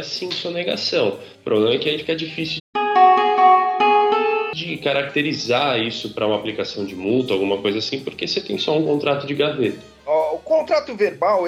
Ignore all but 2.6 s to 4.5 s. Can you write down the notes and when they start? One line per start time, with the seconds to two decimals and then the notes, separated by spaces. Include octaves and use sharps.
2.75 G#4
2.95 F#4
3.17 G#4
3.38 F#4
3.80 G#4
4.12 A4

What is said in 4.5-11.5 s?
de caracterizar isso para uma aplicação de multa, alguma coisa assim, porque você tem só um contrato de gaveta. O contrato verbal